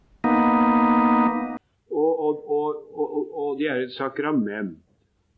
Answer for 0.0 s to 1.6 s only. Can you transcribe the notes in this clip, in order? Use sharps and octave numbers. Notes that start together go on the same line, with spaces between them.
A#3 B3 D#4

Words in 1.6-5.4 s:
og, og, og, det er et sakrament.